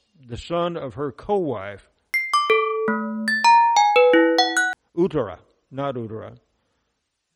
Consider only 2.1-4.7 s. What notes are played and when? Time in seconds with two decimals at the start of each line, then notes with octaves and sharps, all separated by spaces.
2.14 C7
2.34 D6
2.50 A4
2.88 A3
3.28 A6
3.44 A#5
3.77 G#5
3.96 B4
4.13 E4
4.38 F#5
4.57 F#6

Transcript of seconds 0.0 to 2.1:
the son of her co-wife,